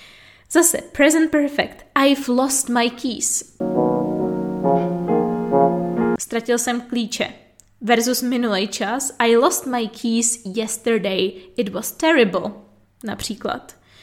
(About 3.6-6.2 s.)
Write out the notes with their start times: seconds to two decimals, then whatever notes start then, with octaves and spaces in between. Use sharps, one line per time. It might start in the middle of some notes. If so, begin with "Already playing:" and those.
Already playing: D#3 F#3 A#3 C#4
3.74 B2 D#3
4.20 F#3 A#3 C#4
4.64 C#3 F3
5.08 D#3 A#3 F4 G#4
5.52 C#3 F3
5.97 A#3 F4 G#4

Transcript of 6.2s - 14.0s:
Ztratil jsem klíče versus minulý čas I lost my keys yesterday, it was terrible, například.